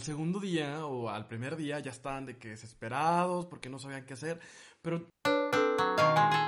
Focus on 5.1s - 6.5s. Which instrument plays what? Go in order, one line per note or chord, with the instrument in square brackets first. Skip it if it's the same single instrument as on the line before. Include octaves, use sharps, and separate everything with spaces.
[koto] D4 [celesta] B4 C#5
[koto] C4 D4 [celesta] A4 B4
[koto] F#3
[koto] B2 D#3 F5 [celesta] D#5 C#6
[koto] A#2 G#3 [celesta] G#5 C6
[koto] G#4 A4